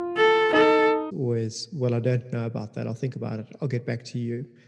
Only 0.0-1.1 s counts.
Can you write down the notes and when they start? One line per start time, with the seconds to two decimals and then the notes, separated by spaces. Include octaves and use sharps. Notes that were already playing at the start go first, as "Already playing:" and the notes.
Already playing: F4
0.17 A4
0.53 D#4 A4